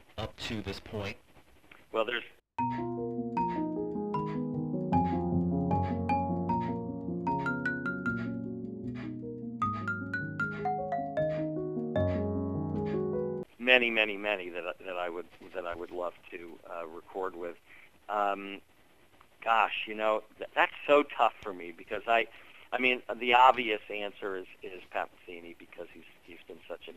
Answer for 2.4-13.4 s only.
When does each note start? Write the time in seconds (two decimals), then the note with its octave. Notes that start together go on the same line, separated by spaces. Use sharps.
2.58 B2 A#5
2.78 F4
2.97 A#4
3.18 A#3
3.36 F3 A#5
3.56 D#4
3.76 G#4
3.95 G#3
4.14 D#3 B5
4.34 B3
4.54 D#3
4.73 F#3
4.92 F2 G#5
5.12 F3
5.32 F2
5.51 C#3
5.71 F#2 G#5
5.90 A#3
6.09 C#4 G#5
6.29 F3
6.49 A#2 A#5
6.68 A#3
6.88 C#4
7.08 F3
7.27 C#3 A#5
7.46 B3 F6
7.66 F4 F#6
7.85 F#3 F6
8.06 A#2 F6
8.25 C#4
8.44 F#4
8.63 G#3
8.83 B2
9.03 D#4
9.22 A#4
9.42 A#3
9.61 G#2 D#6
9.81 F#3
9.88 F6
10.01 C#4
10.14 F#6
10.20 D#3
10.40 G#3 F6
10.59 G#4
10.65 F#5
10.78 C#5
10.92 F5
10.98 C#4
11.17 D#3 D#5
11.37 D#4
11.56 F#4
11.76 A#3
11.96 F#2 D#5
12.15 G#3
12.35 C#4
12.54 D#3
12.74 G#3
12.93 F#4
13.13 B4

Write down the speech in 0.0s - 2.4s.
up to this point? Well, there's